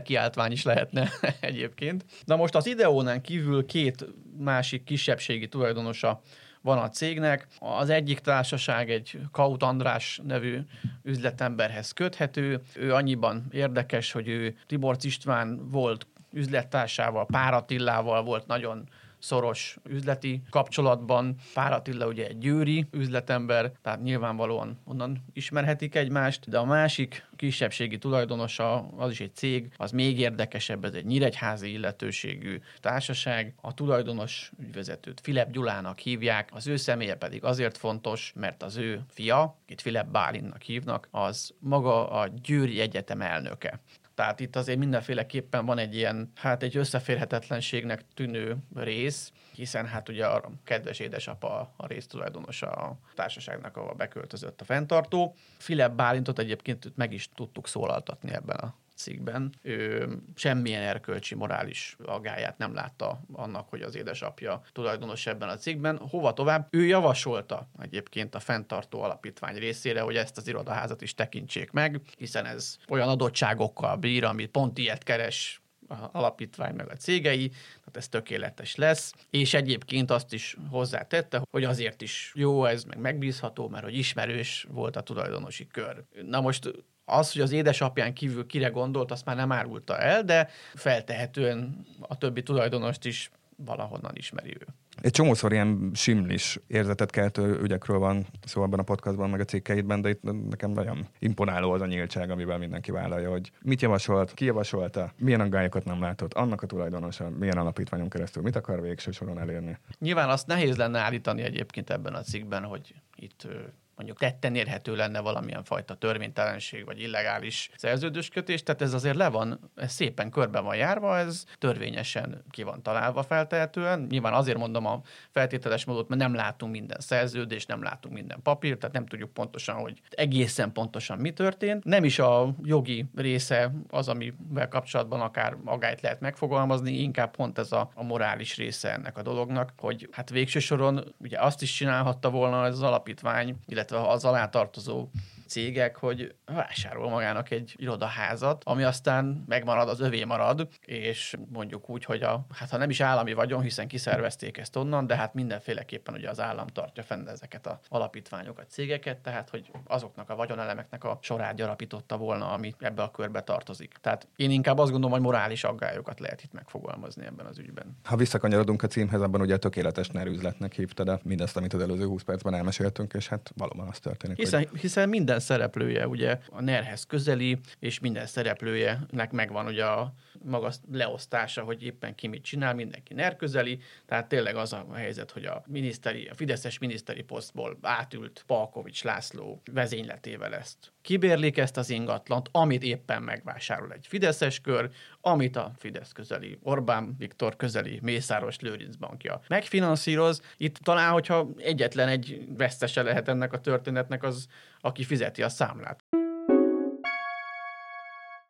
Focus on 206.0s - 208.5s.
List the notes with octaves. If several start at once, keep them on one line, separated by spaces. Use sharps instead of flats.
E4
C4 C#4 D#4 F#4 G#4 C#5
F5 C#6 G#6 C#7